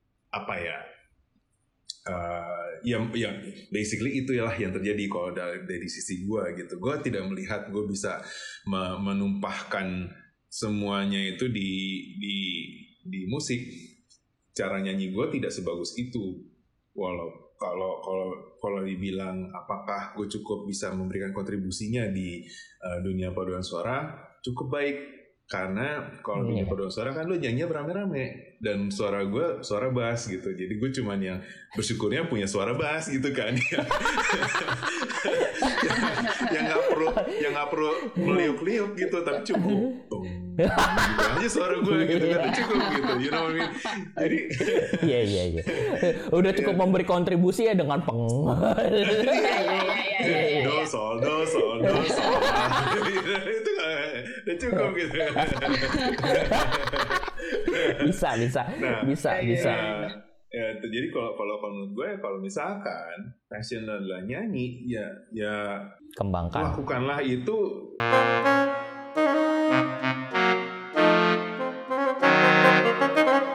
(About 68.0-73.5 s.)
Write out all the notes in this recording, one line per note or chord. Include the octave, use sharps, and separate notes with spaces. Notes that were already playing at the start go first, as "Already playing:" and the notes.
Already playing: A#2
C4
C#4
D#4
C#4
D#4
C3
C3
F#3 A#3
F3 A3 D#4
C4
C4
C#4
C4
D#3 F#3 C#4
C4
C4
A#3
C#4
D#4
C4
C#4